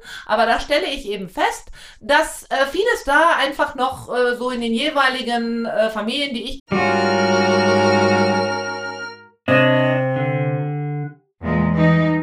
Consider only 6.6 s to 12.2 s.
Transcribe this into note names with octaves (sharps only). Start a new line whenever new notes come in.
G#2 G3 C#4 F4 F#4 A#4 F6
C3 D4 C#5 D#5
D3
E2 A#2 G#3
E3 G3 D#4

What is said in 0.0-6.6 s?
Aber da stelle ich eben fest, dass äh, vieles da einfach noch äh, so in den jeweiligen äh, Familien, die ich